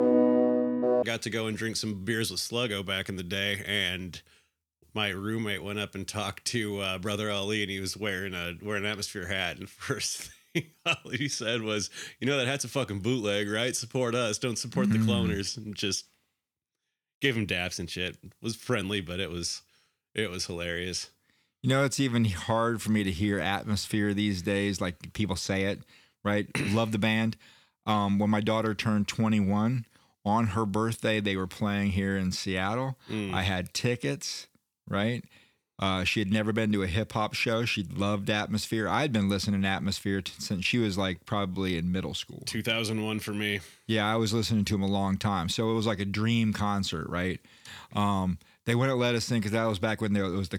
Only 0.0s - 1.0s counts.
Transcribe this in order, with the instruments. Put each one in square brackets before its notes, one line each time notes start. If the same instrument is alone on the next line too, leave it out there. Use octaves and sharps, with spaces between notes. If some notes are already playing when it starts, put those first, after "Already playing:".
Already playing: [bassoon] B2 [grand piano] B3 D#4
[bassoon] B2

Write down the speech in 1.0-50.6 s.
got to go and drink some beers with Sluggo back in the day, and my roommate went up and talked to uh, Brother Ali, and he was wearing a wearing an atmosphere hat, and first thing he said was, "You know that hat's a fucking bootleg, right? Support us, don't support the cloners," and just gave him daps and shit. was friendly, but it was it was hilarious. You know, it's even hard for me to hear atmosphere these days, like people say it, right? Love the band. Um, when my daughter turned 21, on her birthday, they were playing here in Seattle. I had tickets, right? Uh, she had never been to a hip hop show. She loved Atmosphere. I had been listening to Atmosphere t- since she was like probably in middle school. 2001 for me. Yeah, I was listening to him a long time. So it was like a dream concert, right? Um, they wouldn't let us in because that was back when there it was the